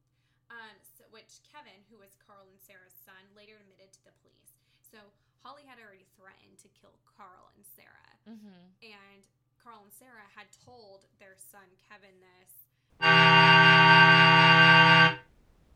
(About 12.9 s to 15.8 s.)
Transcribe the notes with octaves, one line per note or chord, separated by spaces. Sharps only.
C3 E3 D#4 A#5 G6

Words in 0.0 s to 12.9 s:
Um, so, which Kevin, who was Carl and Sarah's son, later admitted to the police. So Holly had already threatened to kill Carl and Sarah, mm-hmm. and Carl and Sarah had told their son Kevin this,